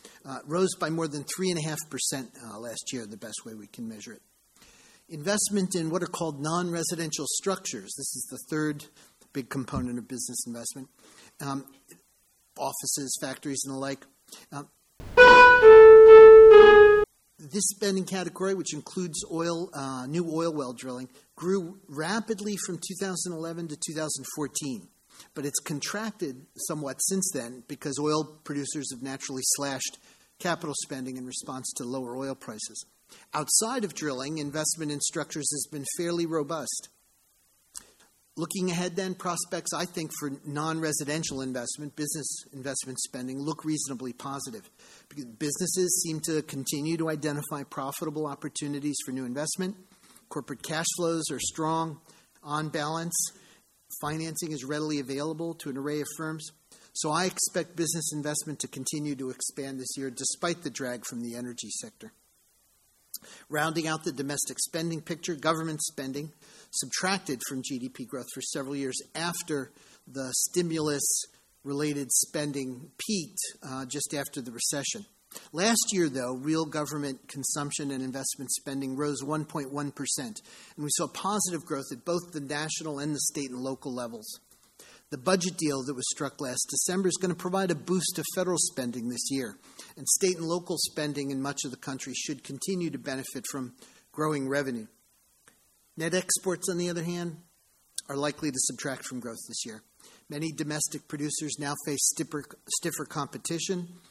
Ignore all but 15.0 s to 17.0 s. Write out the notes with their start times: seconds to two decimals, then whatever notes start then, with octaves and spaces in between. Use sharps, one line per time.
15.18 B4
15.62 A4
16.07 A4
16.51 G#4